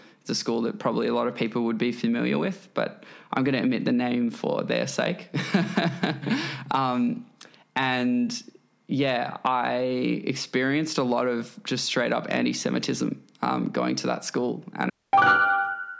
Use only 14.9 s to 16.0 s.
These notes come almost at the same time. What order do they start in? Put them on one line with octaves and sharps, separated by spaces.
G5 D6 F#6 F6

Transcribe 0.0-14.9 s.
it's a school that probably a lot of people would be familiar with, but I'm going to omit the name for their sake. um, and yeah, I experienced a lot of just straight up anti Semitism um, going to that school, and